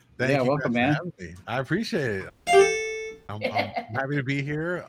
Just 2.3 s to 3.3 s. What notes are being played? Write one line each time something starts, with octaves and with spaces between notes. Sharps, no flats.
F5
G4
A4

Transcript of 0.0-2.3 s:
Thank Yeah, you welcome, man. I appreciate it.